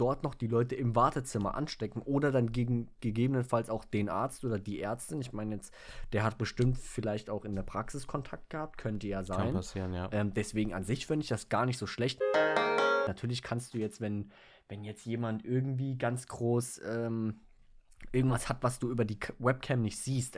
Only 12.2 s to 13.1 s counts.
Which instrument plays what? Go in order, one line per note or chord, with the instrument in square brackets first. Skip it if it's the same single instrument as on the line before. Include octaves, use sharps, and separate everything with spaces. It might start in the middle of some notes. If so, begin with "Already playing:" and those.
Already playing: [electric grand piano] G#4 C5
[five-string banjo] D#3
A#3
C#4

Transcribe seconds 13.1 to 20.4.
Natürlich kannst du jetzt, wenn, wenn jetzt jemand irgendwie ganz groß ähm, irgendwas hat, was du über die Webcam nicht siehst.